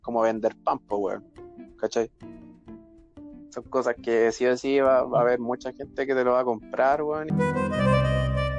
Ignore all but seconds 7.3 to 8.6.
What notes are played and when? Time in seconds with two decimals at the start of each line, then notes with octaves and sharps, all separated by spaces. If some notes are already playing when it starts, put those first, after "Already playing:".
Already playing: F2 D#3 G3 B3
7.39 B4
7.55 C5
7.71 C2 C3 G3 D#5
7.78 D5
7.86 C5
7.92 D5
8.04 D#5
8.36 D5